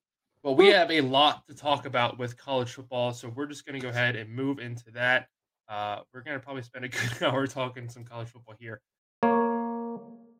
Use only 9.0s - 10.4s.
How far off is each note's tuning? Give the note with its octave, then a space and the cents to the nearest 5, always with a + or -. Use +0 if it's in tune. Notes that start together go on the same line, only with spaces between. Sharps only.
A#3 +0 C#5 +0